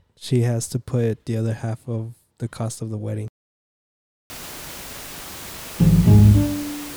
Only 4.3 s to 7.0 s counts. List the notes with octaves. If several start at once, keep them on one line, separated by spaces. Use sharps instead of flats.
G#1 F3
A1 D2 G#2 G#3
D4